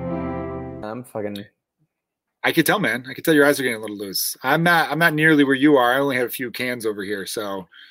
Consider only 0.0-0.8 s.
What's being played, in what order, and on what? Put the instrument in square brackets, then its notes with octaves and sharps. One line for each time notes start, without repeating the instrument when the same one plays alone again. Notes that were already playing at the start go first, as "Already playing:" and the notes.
Already playing: [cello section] E2 C3 F3 C4
E4 G4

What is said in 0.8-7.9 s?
I'm fucking. I could tell, man. I could tell your eyes are getting a little loose. I'm not. I'm not nearly where you are. I only had a few cans over here, so